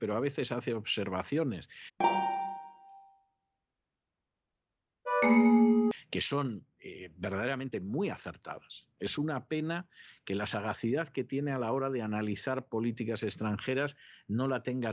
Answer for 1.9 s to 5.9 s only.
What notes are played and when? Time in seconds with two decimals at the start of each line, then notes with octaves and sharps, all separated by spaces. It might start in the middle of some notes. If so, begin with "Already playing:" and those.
2.00 G5 A#5
5.06 B4 D5
5.22 A3 A#3 G#4